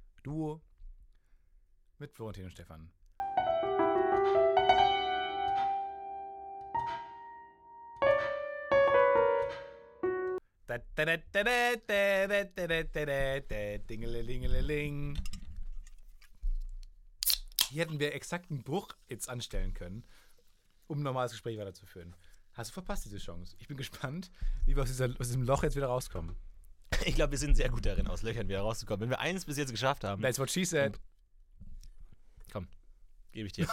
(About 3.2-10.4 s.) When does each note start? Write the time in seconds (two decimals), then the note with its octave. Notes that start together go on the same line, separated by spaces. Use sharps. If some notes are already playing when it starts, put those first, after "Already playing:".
Already playing: G5
3.37 F#5
3.46 E5
3.63 G4
3.79 E4
3.95 F#4
4.12 G4
4.35 E5
4.57 F#5
4.69 F#5
4.78 G5
6.75 A#5
8.02 C#5
8.07 D5
8.72 C#5
8.88 C#5
8.94 B4
9.15 A#4
10.03 F#4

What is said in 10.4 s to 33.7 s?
Da, Hier hätten wir exakt einen Bruch jetzt anstellen können, um ein normales Gespräch weiterzuführen. Hast du verpasst diese Chance? Ich bin gespannt, wie wir aus, dieser, aus diesem Loch jetzt wieder rauskommen. Ich glaube, wir sind sehr gut darin, aus Löchern wieder rauszukommen. Wenn wir eins bis jetzt geschafft haben, That's what she said. Komm, gebe ich dir.